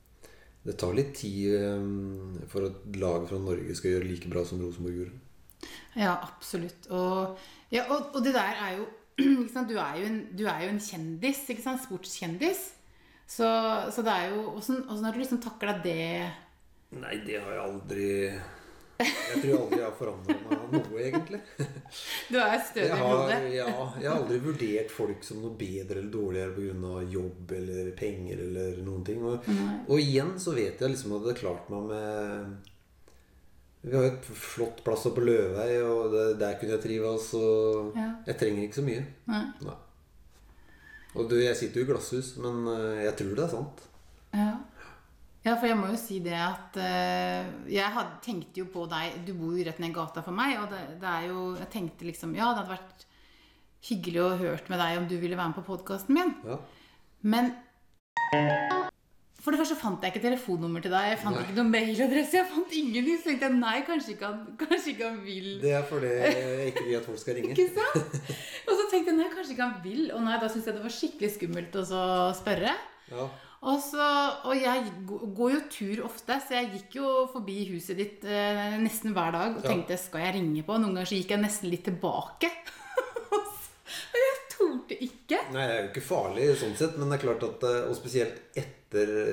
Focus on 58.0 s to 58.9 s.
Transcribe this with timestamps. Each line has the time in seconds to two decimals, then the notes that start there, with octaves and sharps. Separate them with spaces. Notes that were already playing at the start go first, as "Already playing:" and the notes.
58.17 A#5
58.33 D3
58.50 G#5
58.71 F#4